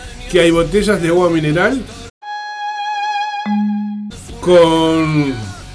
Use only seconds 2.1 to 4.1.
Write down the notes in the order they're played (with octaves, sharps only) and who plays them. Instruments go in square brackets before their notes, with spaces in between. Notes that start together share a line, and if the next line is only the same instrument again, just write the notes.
[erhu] G#5
[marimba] G#3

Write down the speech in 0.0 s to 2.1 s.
que hay botellas de agua mineral